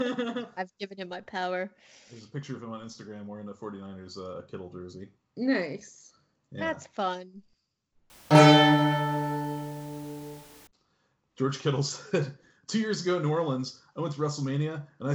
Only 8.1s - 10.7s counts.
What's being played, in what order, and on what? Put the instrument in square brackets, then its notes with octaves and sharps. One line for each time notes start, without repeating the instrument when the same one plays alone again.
[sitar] D3 A4